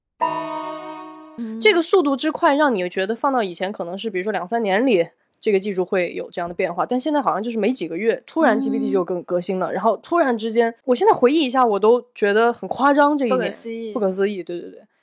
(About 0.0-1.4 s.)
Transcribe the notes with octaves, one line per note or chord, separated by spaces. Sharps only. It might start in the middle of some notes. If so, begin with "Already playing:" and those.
D#4 F#4 E5 A#5 B5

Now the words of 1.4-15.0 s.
这个速度之快，让你觉得放到以前可能是比如说两三年里，这个技术会有这样的变化，但现在好像就是没几个月，突然 GPT 就更革新了，然后突然之间，我现在回忆一下，我都觉得很夸张，这一点不可思议，不可思议，对对对。